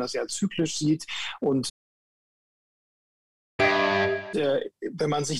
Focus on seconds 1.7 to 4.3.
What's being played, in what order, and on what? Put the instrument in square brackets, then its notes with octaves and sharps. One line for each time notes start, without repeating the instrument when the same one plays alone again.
[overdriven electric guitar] G2 [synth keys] G4 D7 [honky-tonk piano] D#5 E5 [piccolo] G#6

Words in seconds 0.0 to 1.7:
das ja zyklisch sieht. Und